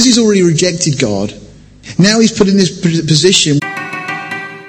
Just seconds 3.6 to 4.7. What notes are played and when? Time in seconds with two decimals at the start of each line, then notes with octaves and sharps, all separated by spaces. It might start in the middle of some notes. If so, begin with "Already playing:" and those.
3.62 G4
3.77 F#4
3.93 F#4
4.08 G4
4.31 G4